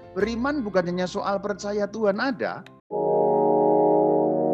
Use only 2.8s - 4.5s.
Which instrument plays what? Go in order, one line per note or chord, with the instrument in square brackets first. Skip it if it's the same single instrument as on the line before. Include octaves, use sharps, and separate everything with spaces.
[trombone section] D#2 D#3 F#3 A#3 D#4 G#4